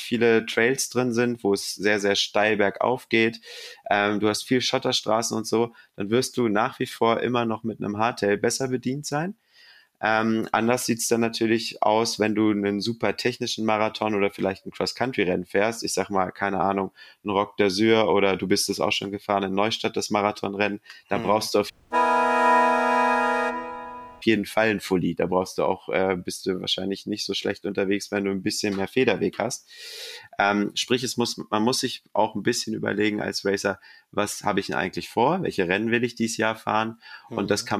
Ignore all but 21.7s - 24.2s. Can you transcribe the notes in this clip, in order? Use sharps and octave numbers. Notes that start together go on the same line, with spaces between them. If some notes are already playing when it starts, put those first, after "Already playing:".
B3 E4 A#4 D#5 G#5